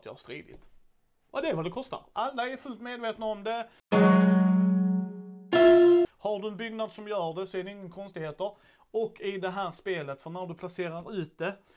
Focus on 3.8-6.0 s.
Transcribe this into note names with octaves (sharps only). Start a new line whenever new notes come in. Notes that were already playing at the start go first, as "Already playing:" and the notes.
F#3 G#3
F4 E5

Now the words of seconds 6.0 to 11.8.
Har du en byggnad som gör det så är det inga konstigheter. Och i det här spelet, för när du placerar ut det,